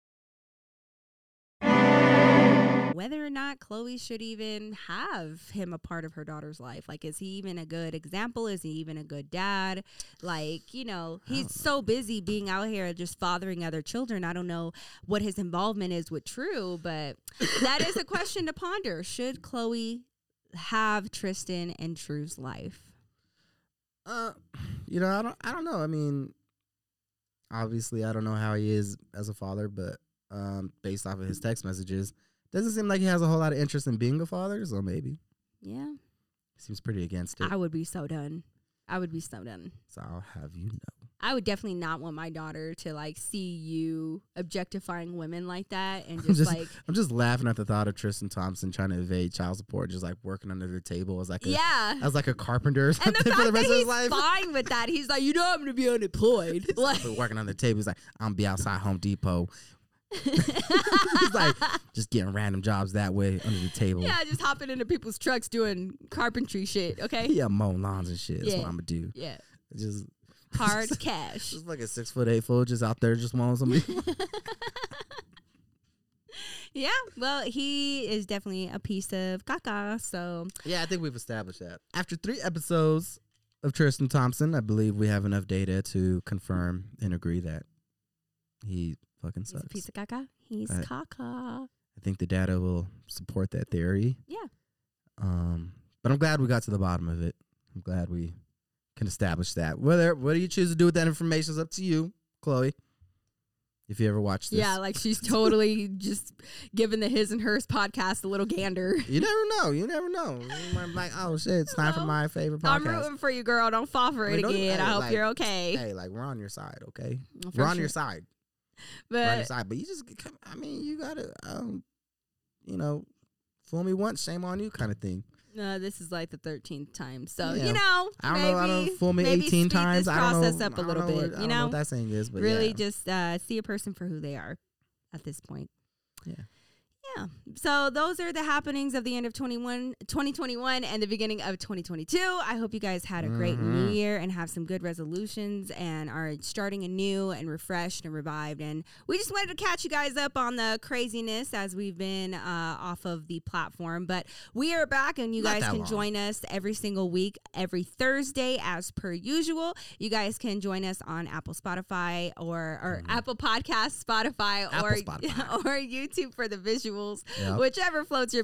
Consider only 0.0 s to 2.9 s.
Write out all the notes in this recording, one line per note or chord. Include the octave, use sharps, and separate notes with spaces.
C3 F#3 G#3 B3 D4